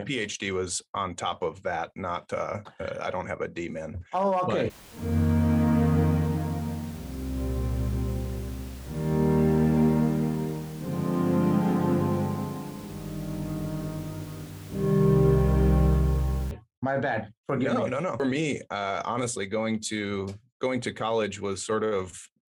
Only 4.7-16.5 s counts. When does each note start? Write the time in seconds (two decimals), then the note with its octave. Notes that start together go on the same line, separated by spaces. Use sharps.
4.95 F2 D#3 A#3
6.90 C2 A#2 G3 C4
8.85 D#2 D#3 G3 A#3
10.80 G2 D3 F3 G#3 C4
12.74 G1 G2 D#3
14.69 C2 C3 D#3 G3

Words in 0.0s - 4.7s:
PhD was on top of that, not, uh, uh, I don't have a DMin. Oh, okay.